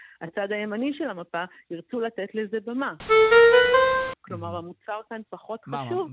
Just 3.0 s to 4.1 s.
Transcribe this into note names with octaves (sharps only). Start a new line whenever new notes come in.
A4
A#4
B4
C5